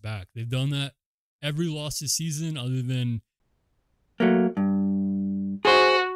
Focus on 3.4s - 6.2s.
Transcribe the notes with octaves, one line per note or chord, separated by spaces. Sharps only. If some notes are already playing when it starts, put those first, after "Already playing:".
F#3 A3 A#3
G2
F#4 G#4 C5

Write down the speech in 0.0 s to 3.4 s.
back. They've done that every loss this season, other than